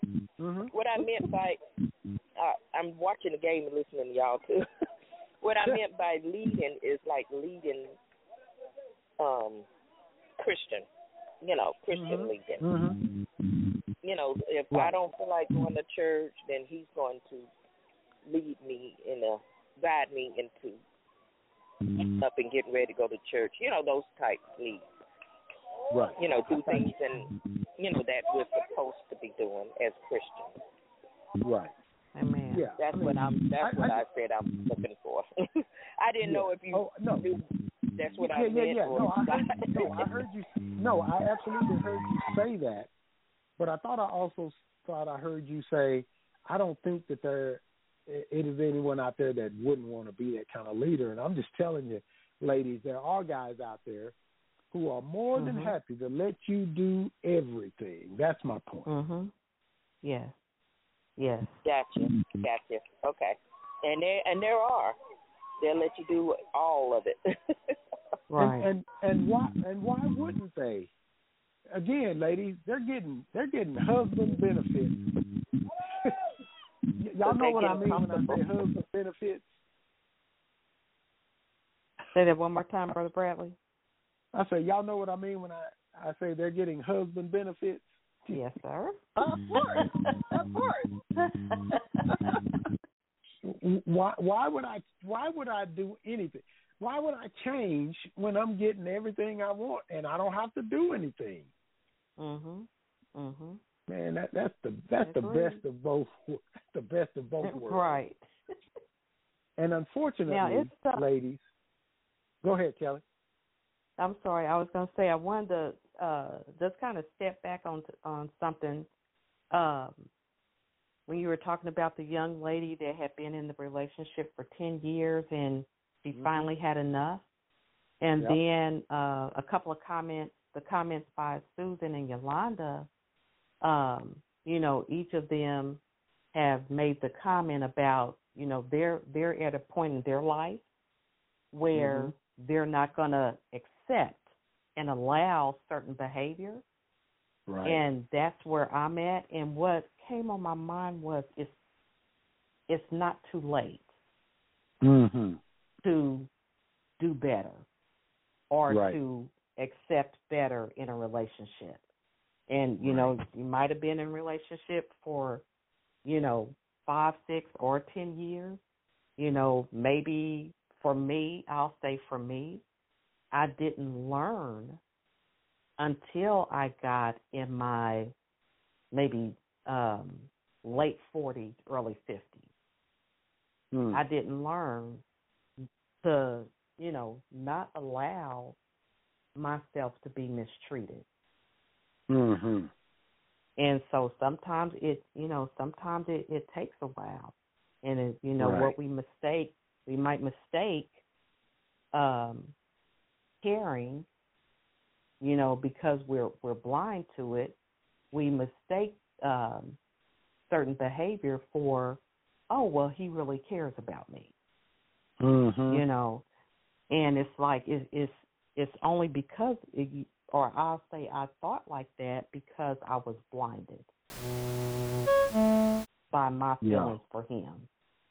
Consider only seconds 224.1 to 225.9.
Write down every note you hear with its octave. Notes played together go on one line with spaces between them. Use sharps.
B2
C#5
A3